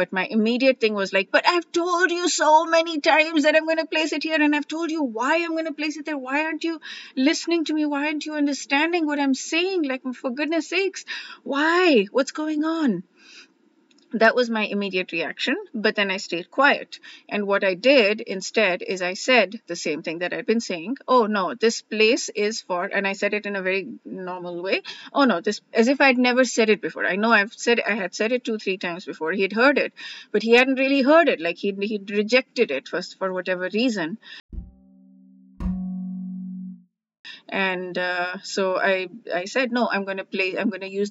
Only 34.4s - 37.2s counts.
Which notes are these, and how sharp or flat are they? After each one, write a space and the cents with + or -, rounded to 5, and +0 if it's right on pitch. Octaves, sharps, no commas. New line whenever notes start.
G3 -45 C4 +0
F#3 +0 A#3 +0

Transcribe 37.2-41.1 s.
And uh, so I, I said, no, I'm going to play, I'm going to use